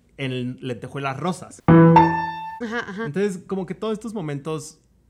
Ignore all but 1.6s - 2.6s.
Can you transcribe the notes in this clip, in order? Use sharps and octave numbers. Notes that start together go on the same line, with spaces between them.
E3
A5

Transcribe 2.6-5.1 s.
Ajá, ajá. Entonces, como que todos estos momentos